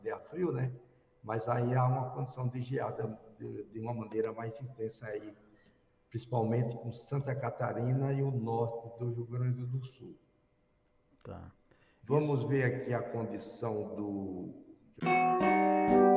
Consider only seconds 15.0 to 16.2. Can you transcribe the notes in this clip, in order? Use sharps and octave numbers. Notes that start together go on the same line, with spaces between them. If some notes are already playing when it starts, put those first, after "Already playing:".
E2 F#4
G3 D#4 F#4
G3 B3 G4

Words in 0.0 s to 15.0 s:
de ar frio, né? Mas aí há uma condição de geada de, de uma maneira mais intensa aí, principalmente com Santa Catarina e o norte do Rio Grande do Sul. Tá. Vamos ver aqui a condição do que